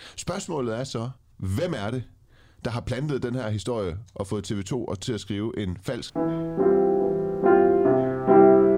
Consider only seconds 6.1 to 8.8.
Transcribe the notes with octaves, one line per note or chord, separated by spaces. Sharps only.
E3
G3 C4 F4
E3
G3 C4 F4
C3
G3 C4 E4